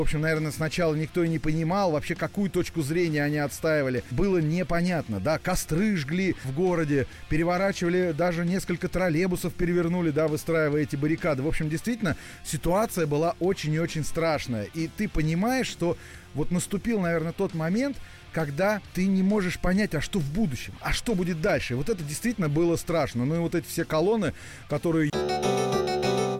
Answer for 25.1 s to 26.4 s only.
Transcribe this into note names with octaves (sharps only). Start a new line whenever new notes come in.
D2 E4
F#4
C3 G3 B3 A4
A4
D2 G4
F#4
C3 G3 B3 F#4
A4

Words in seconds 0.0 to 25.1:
общем, наверное, сначала никто и не понимал, вообще какую точку зрения они отстаивали, было непонятно, да, костры жгли в городе, переворачивали, даже несколько троллейбусов перевернули, да, выстраивая эти баррикады. В общем, действительно, ситуация была очень и очень страшная. И ты понимаешь, что вот наступил, наверное, тот момент, когда ты не можешь понять, а что в будущем, а что будет дальше. Вот это действительно было страшно. Ну и вот эти все колонны, которые